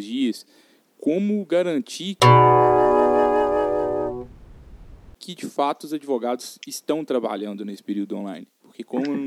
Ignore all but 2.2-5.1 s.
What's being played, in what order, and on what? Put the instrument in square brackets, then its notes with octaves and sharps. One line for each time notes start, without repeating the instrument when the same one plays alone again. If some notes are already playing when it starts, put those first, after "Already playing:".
[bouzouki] B2 [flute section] D#4 G#4 D5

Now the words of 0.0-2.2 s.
dias como garantir